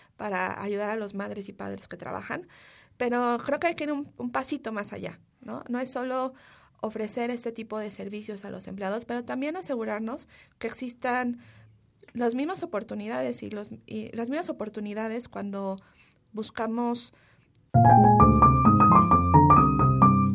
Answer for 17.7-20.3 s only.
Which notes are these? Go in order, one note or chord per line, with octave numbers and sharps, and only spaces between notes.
A#2 F5
G#5
G5
G#3
G#5
D2 D6
C3 D6
G#2 D#6
D#6
F3 C6
D6
F2 D6
D3 A#5
D6
C2 D#6
C3 D#6
G2 D6